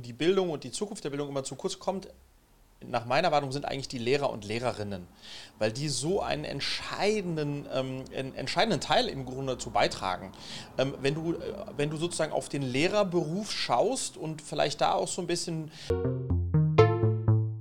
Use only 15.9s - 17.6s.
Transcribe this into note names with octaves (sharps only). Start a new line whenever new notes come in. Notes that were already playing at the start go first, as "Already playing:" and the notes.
Already playing: F2 F#4 A#4
C3
F2
D#3
A2 F4 A4
A2
A2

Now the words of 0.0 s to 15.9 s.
die Bildung und die Zukunft der Bildung immer zu kurz kommt, nach meiner Wartung sind eigentlich die Lehrer und Lehrerinnen, weil die so einen entscheidenden, ähm, einen entscheidenden Teil im Grunde dazu beitragen. Ähm, wenn, du, äh, wenn du sozusagen auf den Lehrerberuf schaust und vielleicht da auch so ein bisschen,